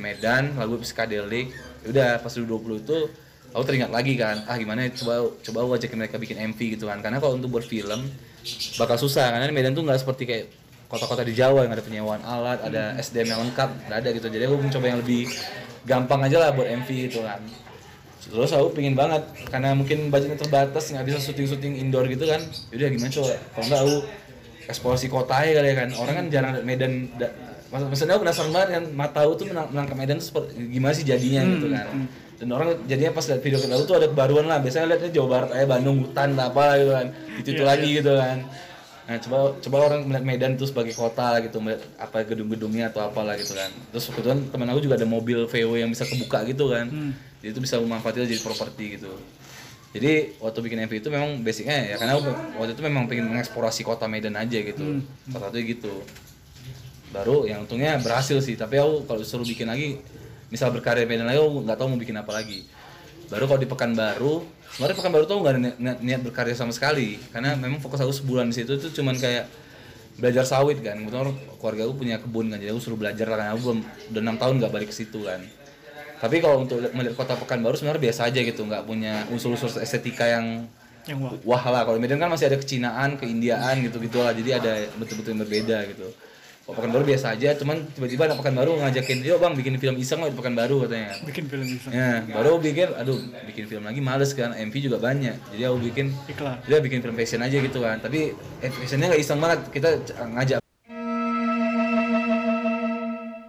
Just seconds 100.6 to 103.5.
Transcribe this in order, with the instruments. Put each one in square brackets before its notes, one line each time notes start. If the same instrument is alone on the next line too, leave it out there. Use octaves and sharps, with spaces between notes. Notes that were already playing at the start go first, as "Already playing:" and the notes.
[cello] A#3 E5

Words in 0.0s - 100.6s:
Medan lagu psychedelic Ya udah pas 2020 itu aku teringat lagi kan ah gimana ya, coba coba aku ajakin mereka bikin MV gitu kan karena kalau untuk buat film bakal susah karena di Medan tuh nggak seperti kayak kota-kota di Jawa yang ada penyewaan alat ada SDM yang lengkap nggak ada gitu. Jadi aku mencoba yang lebih gampang aja lah buat MV gitu kan. Terus aku pingin banget karena mungkin budgetnya terbatas nggak bisa syuting-syuting indoor gitu kan. Yaudah gimana coba? Kalau nggak aku eksplorasi kota aja kali ya kan. Orang kan jarang Medan da- mak- maksudnya aku penasaran banget kan mata aku tuh menang- menangkap Medan tuh seperti gimana sih jadinya gitu kan dan orang jadinya pas lihat video kita tuh ada kebaruan lah. Biasanya lihatnya Jawa Barat aja Bandung hutan apa gitu kan. Itu Iya, lagi gitu kan. Nah coba coba orang melihat Medan tuh sebagai kota gitu melihat apa gedung-gedungnya atau apalah gitu kan. Terus kebetulan teman aku juga ada mobil VW yang bisa kebuka gitu kan. Hmm. jadi itu bisa memanfaatkan jadi properti gitu. Jadi waktu bikin MV itu memang basicnya ya karena aku waktu itu memang pengen mengeksplorasi kota Medan aja gitu. Salah satunya gitu. Baru yang untungnya berhasil sih tapi aku kalau disuruh bikin lagi misal berkarya Medan lagi aku nggak tahu mau bikin apa lagi. Baru kalau di Pekanbaru sebenarnya Pekanbaru tuh nggak ada niat, niat- niat berkarya sama sekali. Karena memang fokus aku sebulan di situ tuh cuman kayak belajar sawit kan. Kebetulan keluarga aku punya kebun kan jadi aku suruh belajar lah kan. Aku belum udah enam tahun nggak balik ke situ kan. Tapi kalau untuk li- melihat kota Pekanbaru sebenarnya biasa aja gitu nggak punya unsur-unsur estetika yang Yang wah. wah lah. Kalau Medan kan masih ada kecinaan, keindiaan gitu-gitu lah jadi ada betul-betul yang berbeda gitu kalau Pekanbaru biasa aja cuman tiba-tiba anak Pekanbaru ngajakin yuk bang bikin film iseng lah di Pekanbaru katanya. Bikin film bisa. ya baru pikir aduh bikin film lagi males kan MV juga banyak. Jadi aku bikin Iklan. dia bikin film fashion aja gitu kan. Tapi eh, fashionnya nggak iseng banget. Kita ngajak